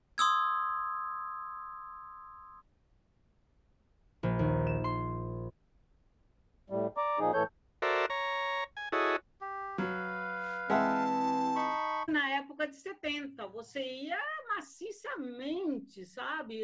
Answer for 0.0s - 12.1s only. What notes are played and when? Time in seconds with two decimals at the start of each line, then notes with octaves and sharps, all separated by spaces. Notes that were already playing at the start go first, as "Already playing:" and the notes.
0.18 C6 D#6 E6 G#6
4.23 A#1
4.39 D#2
4.67 E7
4.84 C6
6.70 A2 G3
6.97 D5 A#5 D6
7.19 A#2 F3 D#4 G#4
7.34 A2 E3 A4 C#5 G6
7.82 F#4 A4 A#4 C5 D5 E5
8.10 C#5 A#5
8.77 G#5
8.92 E4 F#4 G#4 A4 C#5 D#5
9.41 G4
9.78 F#3 B4 F5
10.70 E3 G#3 C4 E5 F#5 A5
11.56 D#4 B5 C#6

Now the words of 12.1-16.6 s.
na época de 70. Você ia maciçamente, sabe?